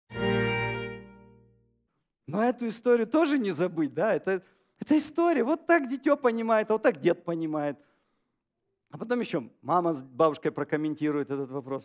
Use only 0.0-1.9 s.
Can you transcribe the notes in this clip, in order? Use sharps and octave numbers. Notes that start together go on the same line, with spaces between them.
A#1 A#2 G3 A#4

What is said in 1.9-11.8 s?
Но эту историю тоже не забыть, да? Это, это история. Вот так дитё понимает, а вот так дед понимает. А потом еще мама с бабушкой прокомментирует этот вопрос.